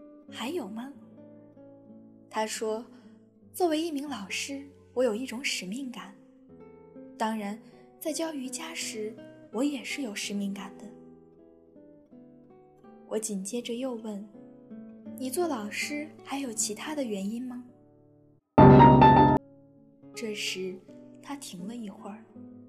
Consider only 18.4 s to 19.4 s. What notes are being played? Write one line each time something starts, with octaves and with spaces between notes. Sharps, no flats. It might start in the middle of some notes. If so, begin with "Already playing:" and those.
C#2 B2 G3 A5
A#5
A5
A5